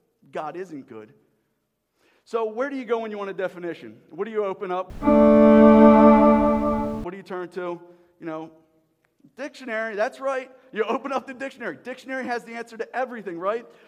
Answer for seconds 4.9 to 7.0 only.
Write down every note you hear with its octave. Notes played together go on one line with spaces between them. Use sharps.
A3 D4